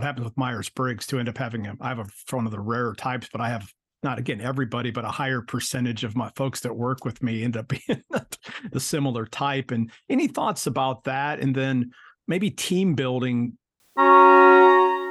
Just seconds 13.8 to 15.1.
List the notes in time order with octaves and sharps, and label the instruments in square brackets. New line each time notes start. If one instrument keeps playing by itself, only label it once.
[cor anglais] C#4 [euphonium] F#4 [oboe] A#5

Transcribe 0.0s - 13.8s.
It happens with Myers Briggs to end up having a, I have a one of the rarer types, but I have not again everybody, but a higher percentage of my folks that work with me end up being the similar type. And any thoughts about that? And then maybe team building.